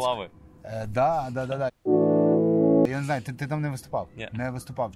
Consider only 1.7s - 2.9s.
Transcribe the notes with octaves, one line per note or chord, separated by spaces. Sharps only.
A2 E3 D4 F#4
C#4